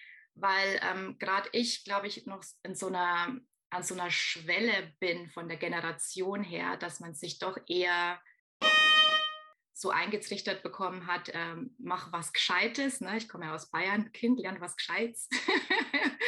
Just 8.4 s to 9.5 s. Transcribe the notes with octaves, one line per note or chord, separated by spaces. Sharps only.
D#5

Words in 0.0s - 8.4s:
weil ähm, gerade ich, glaube ich, noch in so einer, an so einer Schwelle bin von der Generation her, dass man sich doch eher